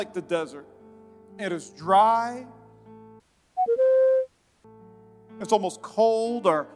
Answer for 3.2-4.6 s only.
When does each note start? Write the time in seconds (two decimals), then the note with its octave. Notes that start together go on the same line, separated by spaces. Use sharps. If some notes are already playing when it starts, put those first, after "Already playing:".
3.57 F#5
3.67 A#4
3.77 C5